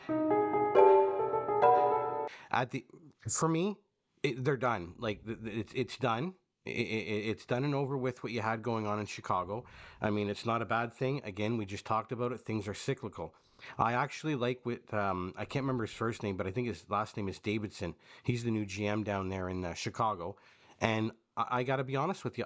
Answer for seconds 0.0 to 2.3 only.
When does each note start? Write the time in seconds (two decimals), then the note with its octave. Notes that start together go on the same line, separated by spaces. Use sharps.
0.09 D#4
0.30 G#4
0.53 G#4
0.75 G4 G#4 B4 D5 F5 A5
1.19 A4
1.33 A4
1.48 G#4
1.62 A#4 D5 F#5 B5
1.77 G#4
1.92 A4